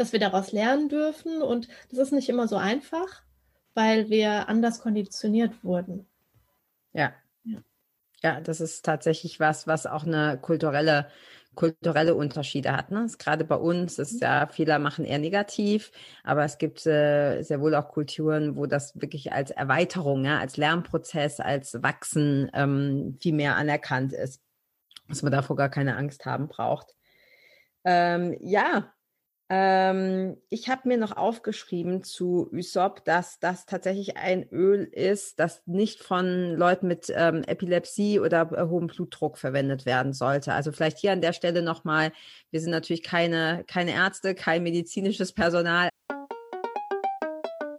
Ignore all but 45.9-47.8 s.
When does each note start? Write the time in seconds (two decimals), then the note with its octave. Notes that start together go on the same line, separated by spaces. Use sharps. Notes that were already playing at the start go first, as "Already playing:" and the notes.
46.10 C#4
46.31 A#4
46.53 F#4
46.64 A#4
46.76 G#5
46.91 G4
47.04 G5
47.22 D#4
47.44 E5
47.61 D4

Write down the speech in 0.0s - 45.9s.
dass wir daraus lernen dürfen. Und das ist nicht immer so einfach, weil wir anders konditioniert wurden. Ja, ja, das ist tatsächlich was, was auch eine kulturelle, kulturelle Unterschiede hat. Ne? Gerade bei uns ist ja, Fehler machen eher negativ, aber es gibt äh, sehr wohl auch Kulturen, wo das wirklich als Erweiterung, ja, als Lernprozess, als Wachsen ähm, viel mehr anerkannt ist, dass man davor gar keine Angst haben braucht. Ähm, ja, ähm, ich habe mir noch aufgeschrieben zu Ysop, dass das tatsächlich ein Öl ist, das nicht von Leuten mit ähm, Epilepsie oder äh, hohem Blutdruck verwendet werden sollte. Also vielleicht hier an der Stelle nochmal, wir sind natürlich keine, keine Ärzte, kein medizinisches Personal.